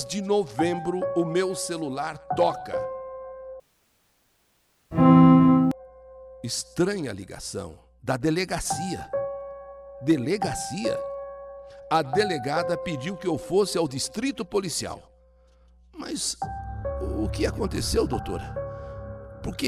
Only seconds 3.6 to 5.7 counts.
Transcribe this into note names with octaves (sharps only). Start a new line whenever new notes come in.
E3 C4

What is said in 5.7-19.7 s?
Estranha ligação da delegacia. Delegacia? A delegada pediu que eu fosse ao distrito policial. Mas o que aconteceu, doutora? Porque